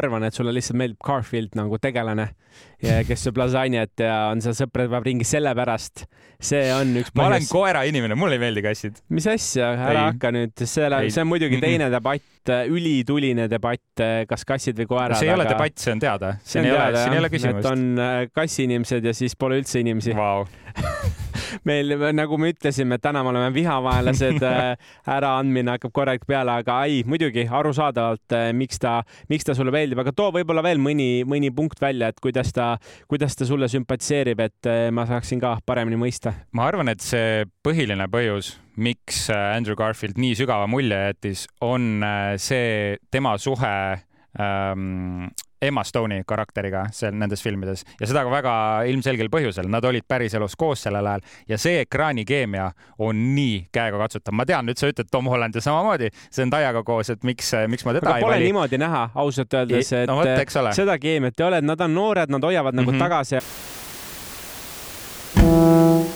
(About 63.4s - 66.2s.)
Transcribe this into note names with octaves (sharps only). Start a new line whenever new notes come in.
E3 F#3 F4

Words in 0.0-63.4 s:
arvan, et sulle lihtsalt meeldib Garfield nagu tegelane, kes sööb lasagnet ja on seal sõpradega ringis sellepärast. see on üks ma olen koerainimene, mulle ei meeldi kassid. mis asja, ära ei. hakka nüüd, selle, see on muidugi teine debatt, ülituline debatt, kas kassid või koerad. see ei aga... ole debatt, see on teada. siin ei ole, siin ei ole küsimust. on äh, kassiinimesed ja siis pole üldse inimesi wow. meil, nagu me ütlesime, täna me oleme vihavaenlased äh, äraandmine hakkab korralik peale, aga ei, muidugi arusaadavalt, äh, miks ta, miks ta sulle meeldib, aga too võib-olla veel mõni, mõni punkt välja, et kuidas ta, kuidas ta sulle sümpatiseerib, et äh, ma saaksin ka paremini mõista. ma arvan, et see põhiline põhjus, miks Andrew Garfield nii sügava mulje jättis, on see tema suhe ähm, Emma Stone'i karakteriga seal nendes filmides ja seda ka väga ilmselgel põhjusel, nad olid päriselus koos sellel ajal ja see ekraanikeemia on nii käegakatsutav. ma tean, nüüd sa ütled Tom Holland ja samamoodi, see on Taiaga koos, et miks, miks ma teda aga ei pole vali. niimoodi näha ausalt öeldes, et no ole. seda keemiat ei ole, nad on noored, nad hoiavad nagu mm -hmm. tagasi,